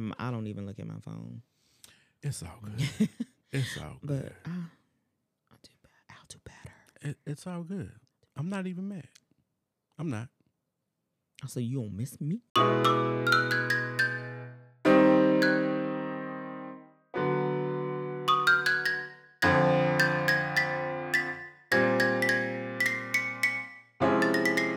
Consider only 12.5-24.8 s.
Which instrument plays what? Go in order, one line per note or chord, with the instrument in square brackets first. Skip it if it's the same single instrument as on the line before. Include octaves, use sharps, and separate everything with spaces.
[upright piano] B2 G#3 B3 E4 [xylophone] C#6 D#6
[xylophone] D6 E6
F6
E6 F#6
F#6 G#6
G#6 A#6
G6 A6
[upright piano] D#3 G3 C4 D#4
[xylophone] F#6 G#6
[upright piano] D3 F#3 B3
[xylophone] C#6 D#6
F6 G6
F#6 G#6
G#6 A#6
[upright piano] F2 D3 F3 [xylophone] G#6 A#6
[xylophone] G6 A6
G#6 A#6
A6 B6
A6 B6
[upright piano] A#2 G3 C4 [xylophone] G#6 A#6
[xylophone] G#6 A#6
B6
G#6 A#6
B6
A#6 C7
B6 C#7
B6 C#7
[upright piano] C3 F3 G#3 C#4 E4
[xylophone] A6
A#6
B6
A#6 C7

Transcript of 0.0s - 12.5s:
I don't even look at my phone. It's all good. it's all good. But I, I'll do better. I'll do better. It, it's all good. I'm not even mad. I'm not. I said, you don't miss me.